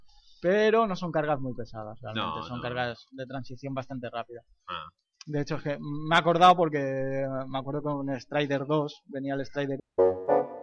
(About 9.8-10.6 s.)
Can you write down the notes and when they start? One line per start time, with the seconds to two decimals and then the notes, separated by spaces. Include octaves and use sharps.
9.98 F#2
10.27 C#3 F3 B3 D4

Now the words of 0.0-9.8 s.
pero no son cargas muy pesadas, realmente, No, son no. cargas de transición bastante rápidas. Ah, De hecho, es que me he acordado porque me acuerdo que con Strider 2 venía el Strider